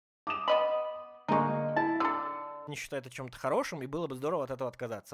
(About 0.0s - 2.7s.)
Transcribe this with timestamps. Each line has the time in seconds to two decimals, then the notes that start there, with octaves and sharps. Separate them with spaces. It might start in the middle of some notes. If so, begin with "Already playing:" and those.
0.27 D6 D#6 E7
0.48 B3 D#5 B5
1.28 D3 G#3 A#3 D#4 C#6
1.76 E4 A5
2.00 D3 A4 E6